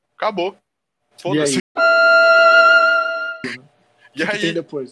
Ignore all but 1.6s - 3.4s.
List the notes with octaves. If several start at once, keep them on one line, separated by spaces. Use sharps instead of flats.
E5 F6